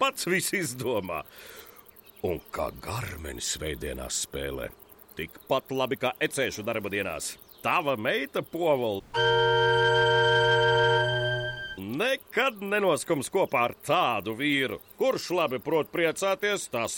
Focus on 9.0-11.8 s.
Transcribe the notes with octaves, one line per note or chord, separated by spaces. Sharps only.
B2 A#4 G6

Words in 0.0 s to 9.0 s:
pats viss izdomā. Un kā garmenis svētdienās spēlē, tikpat labi kā ecēšu darba dienās. Tava meita povola